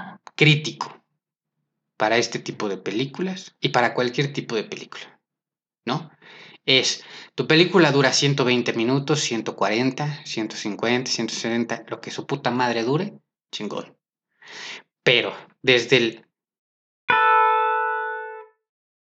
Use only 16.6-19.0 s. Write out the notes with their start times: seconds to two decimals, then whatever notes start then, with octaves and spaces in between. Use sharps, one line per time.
17.10 A4 B4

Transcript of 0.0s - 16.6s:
crítico para este tipo de películas y para cualquier tipo de película, ¿no? Es, tu película dura 120 minutos, 140, 150, 170, lo que su puta madre dure, chingón. Pero desde el